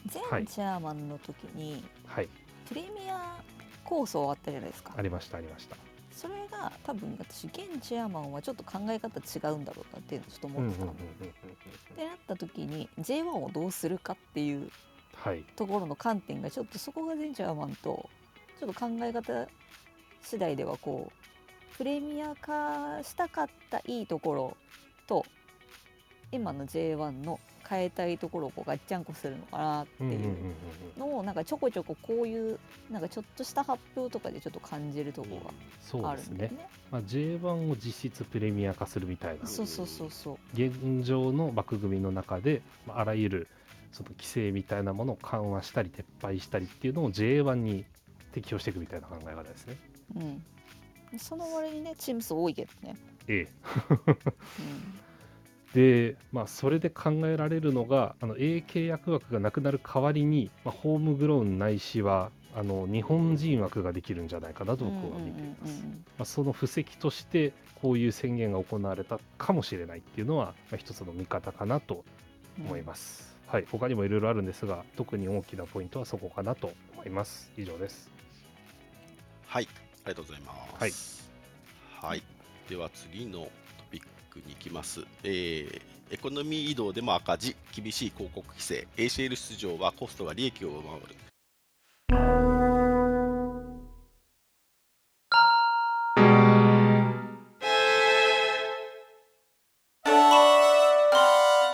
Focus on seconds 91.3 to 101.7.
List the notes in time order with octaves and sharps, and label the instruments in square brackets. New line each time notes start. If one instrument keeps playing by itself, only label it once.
[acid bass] D#1 [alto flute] B3
[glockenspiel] A#5 F6
[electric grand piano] B2 G3 G#3
[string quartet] A4 C5 E5 G#5
[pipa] D4 A4 C#5 [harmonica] E5 F#5
[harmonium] D5 [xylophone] B5 C#6 E7
[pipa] C4 [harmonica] F5 F#5 B5 [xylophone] C6 F6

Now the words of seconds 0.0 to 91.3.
はい前チェアマンの時にはい。プレミア構想あったじゃないですか。ありましたありました。それが多分私現チェアマンはちょっと考え方違うんだろうなっていうのをちょっと思ってたの。っ てなった時に J1 をどうするかっていう はい。ところの観点がちょっとそこが前チェアマンとちょっと考え方次第ではこうプレミア化したかったいいところと 今の J1 の変えたいところをこうガッチャンコするのかなっていうんうんうんうん うのをなんかちょこちょここういうなんかちょっとした発表とかでちょっと感じるところがあそうですねるんだよね。まあ、J1 を実質プレミア化するみたいなそうそうそうそう。現状の枠組みの中で、まあ、あらゆる その規制みたいなものを緩和したり撤廃したりっていうのを J1 に 適用していくみたいな考え方ですね。うん。その割にねチーム数多いけどね。ええうん。で、まあ、それで考えられるのがあの A 契約枠がなくなる代わりに、まあ、ホームグローンないしはあの日本人枠ができるんじゃないかなと僕は見ています。うんうんうんうんまあ、その布石としてこういう宣言が行われたかもしれないっていうのは、まあ、一つの見方かなと思います。はい、他にもいろいろあるんですが特に大きなポイントはそこかなと思います。以上です。はい、ありがとうございます。はい。では次のトピックに行きます。えーエコノミー移動でも赤字、厳しい広告規制、ACL 出場はコストが利益を上回る、